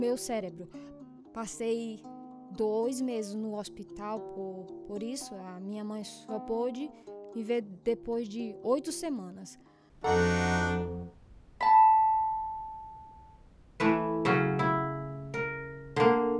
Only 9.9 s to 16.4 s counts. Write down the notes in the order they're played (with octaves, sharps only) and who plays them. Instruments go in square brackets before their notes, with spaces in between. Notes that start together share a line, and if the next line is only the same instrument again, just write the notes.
[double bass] F2 [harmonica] D4 D#4 F#4 [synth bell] A4 F#5 A#5
[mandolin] A5 B5
[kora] E3 A3 B4
C#3 F#3 C#4
E4
A#4
D3 A#3